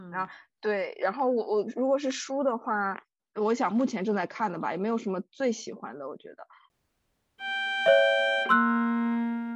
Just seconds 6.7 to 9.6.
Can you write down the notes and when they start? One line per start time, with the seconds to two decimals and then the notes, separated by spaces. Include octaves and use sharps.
7.41 G5
7.86 C#5 E5
8.49 A#3 C6 E6 F#6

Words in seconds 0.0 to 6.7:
嗯然后对，然后我我如果是书的话，我想目前正在看的吧，也没有什么最喜欢的，我觉得